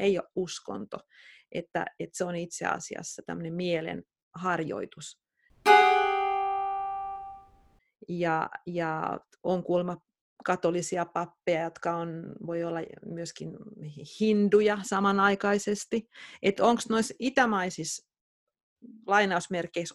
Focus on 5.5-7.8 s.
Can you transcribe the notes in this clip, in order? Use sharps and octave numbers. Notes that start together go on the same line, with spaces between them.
G4 G#4 F#5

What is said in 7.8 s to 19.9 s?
Ja, ja on kuulemma katolisia pappeja, jotka on, voi olla myöskin hinduja samanaikaisesti. Että onko noissa itämaisissa lainausmerkeissä